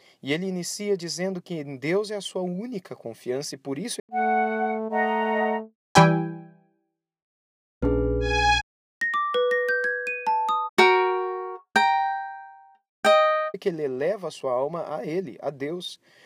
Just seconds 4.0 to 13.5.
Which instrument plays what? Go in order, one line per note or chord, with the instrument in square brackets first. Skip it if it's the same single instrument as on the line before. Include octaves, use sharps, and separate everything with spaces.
[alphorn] A3 [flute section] F#5
[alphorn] A3 [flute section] D#5 F#5 A#5
[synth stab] E3 G3 E4 G5 G#5
[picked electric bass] A#1 C#4 D4 [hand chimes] G#4 B4
[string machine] G#5
[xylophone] A#6
D6
B4
A#6
G6
G#6
D#7
A5
D#6
[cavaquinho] F#4 A#4 G5
G5 A#5
D#5 G5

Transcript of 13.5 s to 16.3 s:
é que ele eleva a sua alma a Ele, a Deus.